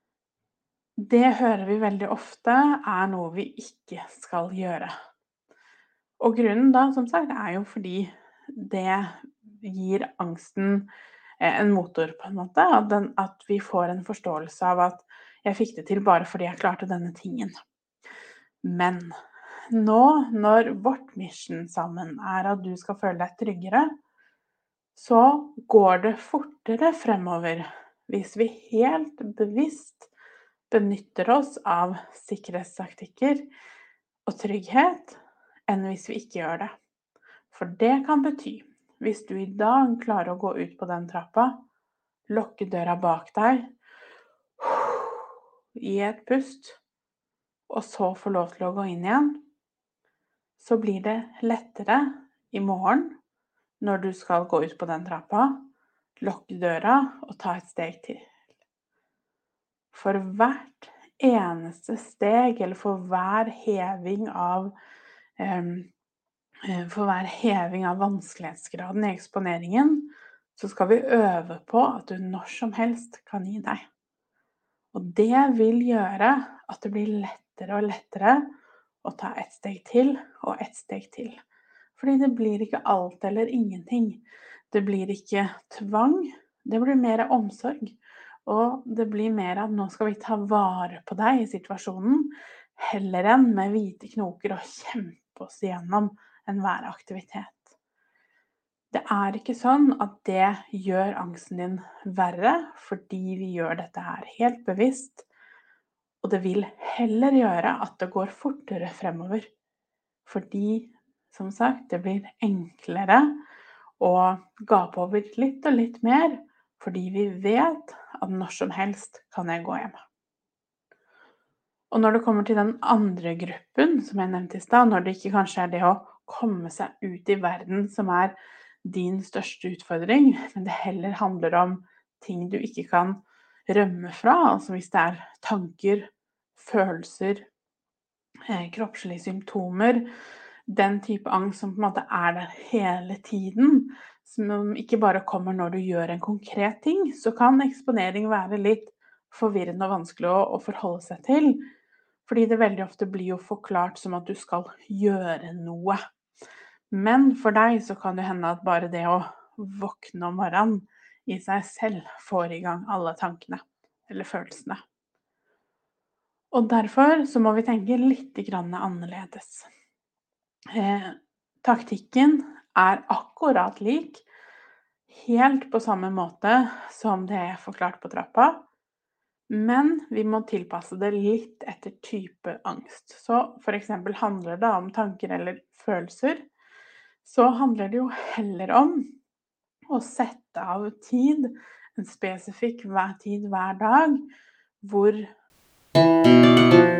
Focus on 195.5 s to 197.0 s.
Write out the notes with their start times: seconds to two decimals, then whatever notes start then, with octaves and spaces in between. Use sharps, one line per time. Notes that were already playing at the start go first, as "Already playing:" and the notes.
195.95 E3
196.24 B2
196.43 D5
196.57 F#5
196.71 F3